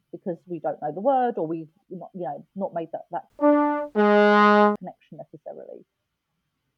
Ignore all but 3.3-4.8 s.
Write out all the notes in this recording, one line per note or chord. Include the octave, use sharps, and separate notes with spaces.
D4
G#3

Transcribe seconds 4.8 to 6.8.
connection necessarily.